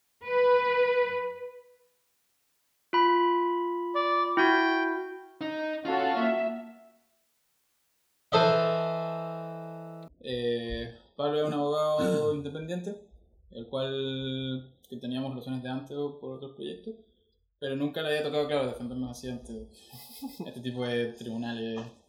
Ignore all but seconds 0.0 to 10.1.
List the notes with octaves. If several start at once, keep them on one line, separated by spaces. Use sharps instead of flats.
B4
F4 B5
D5
E4 F#4 G5
D#4
C#4 F4 F#4 A4
A#3 E5
E3 A4 C5 D#5 E5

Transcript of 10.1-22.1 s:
Eh, Pablo es un abogado independiente, el cual que teníamos relaciones de antes o por otros proyectos, pero nunca le había tocado, claro, defendernos así ante este tipo de tribunales